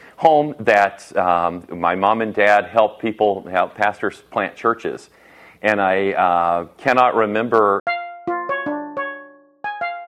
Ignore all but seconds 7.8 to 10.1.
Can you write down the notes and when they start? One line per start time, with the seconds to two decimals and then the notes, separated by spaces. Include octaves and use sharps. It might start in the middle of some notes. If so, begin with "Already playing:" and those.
7.87 F5
8.27 F4
8.49 C#5
8.66 D4
8.97 C#5
9.64 G#5
9.81 F5